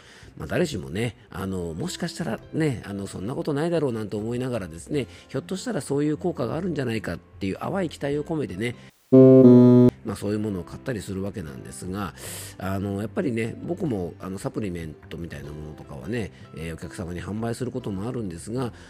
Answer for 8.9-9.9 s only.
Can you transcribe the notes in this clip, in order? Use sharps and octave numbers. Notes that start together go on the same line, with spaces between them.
C3
B2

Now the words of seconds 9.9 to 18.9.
まあ、そういうものを買ったりするわけなんですが、あの、やっぱりね、僕もあのサプリメントみたいなものとかはね、えー、お客様に販売することもあるんですが、